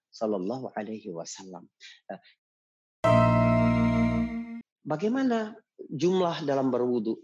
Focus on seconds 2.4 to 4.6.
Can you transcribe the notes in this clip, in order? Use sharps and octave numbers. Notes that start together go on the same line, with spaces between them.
A#1 A#3 D#4 E5 C6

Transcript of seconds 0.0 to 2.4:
Shallallahu Alaihi Wasallam. Nah,